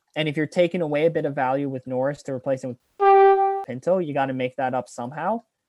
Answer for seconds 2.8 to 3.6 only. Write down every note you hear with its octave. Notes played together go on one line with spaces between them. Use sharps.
G4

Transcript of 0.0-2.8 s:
And if you're taking away a bit of value with Norris to replace him with